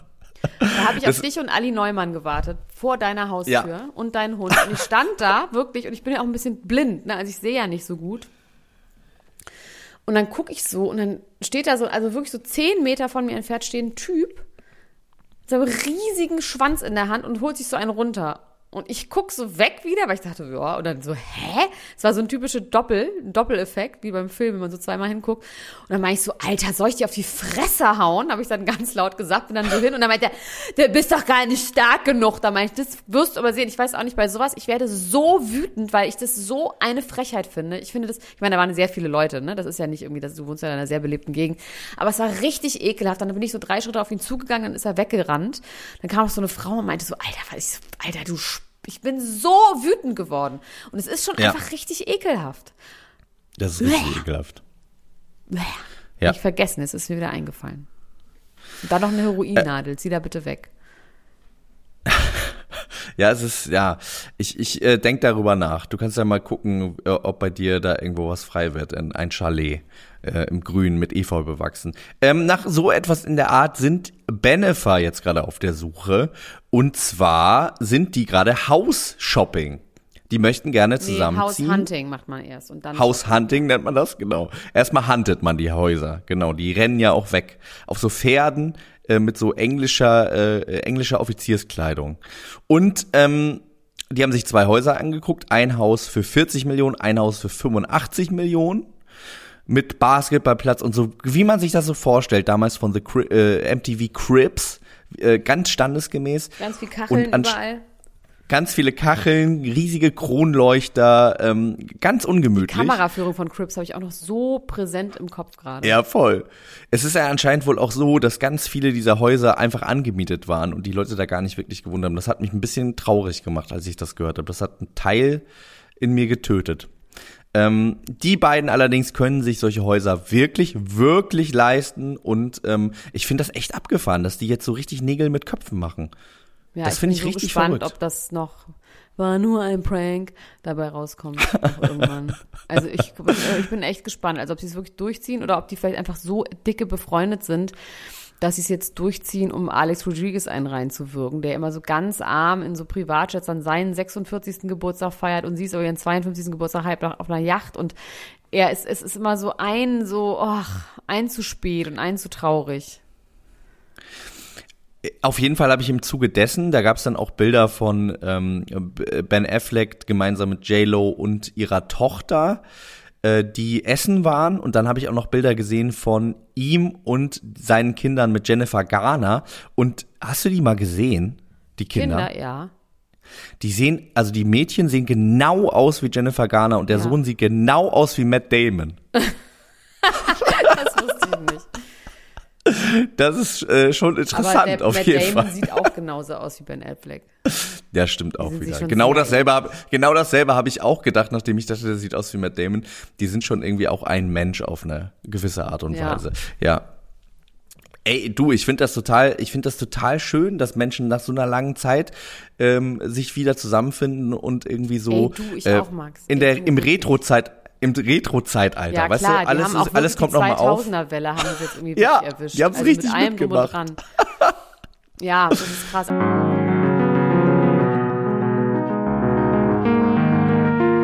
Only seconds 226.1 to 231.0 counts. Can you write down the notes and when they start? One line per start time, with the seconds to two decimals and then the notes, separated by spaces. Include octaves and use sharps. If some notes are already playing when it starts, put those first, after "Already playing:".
Already playing: F#3 C#4
226.20 G#2
226.36 D#3
226.52 C#4
226.68 F#3
226.83 C#3
226.99 B3
227.15 C#3
227.31 F3
227.47 C#3
227.63 B3
227.79 B2
227.95 B3
228.10 B2
228.26 G#3
228.42 B2
228.58 B3
228.74 D#4
228.90 G#3
229.06 C#2
229.22 B2
229.37 D#4
229.53 G#3
229.69 G#2
229.85 A#3
230.01 G#2
230.17 D#3
230.32 G#2
230.49 A#3
230.65 A#4
230.80 F4